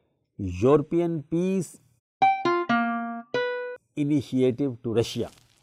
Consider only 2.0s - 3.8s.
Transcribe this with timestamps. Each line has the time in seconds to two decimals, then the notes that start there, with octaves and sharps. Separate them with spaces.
2.22 G5
2.45 F4
2.69 A#3
3.34 B4